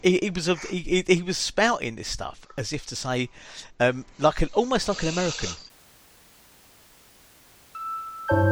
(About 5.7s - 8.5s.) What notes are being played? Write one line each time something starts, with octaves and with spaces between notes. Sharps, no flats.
E6
G2 E4 C5 C#5 A5 G6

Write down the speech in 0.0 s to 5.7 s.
he, he, was a, he, he was spouting this stuff as if to say, um, like an almost like an American.